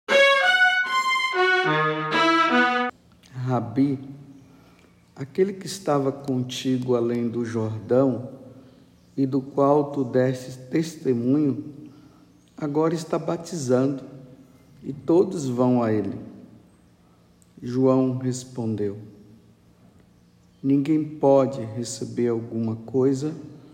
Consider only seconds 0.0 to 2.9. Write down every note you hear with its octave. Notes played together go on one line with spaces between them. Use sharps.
C#5
F#5
C6
F#4
D#3
E4
B3